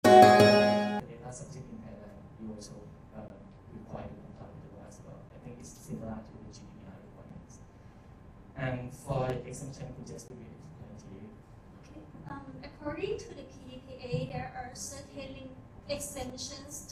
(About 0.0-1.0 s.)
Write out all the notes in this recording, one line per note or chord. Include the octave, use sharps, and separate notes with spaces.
G#3 F#4
G#4
G#3 G#4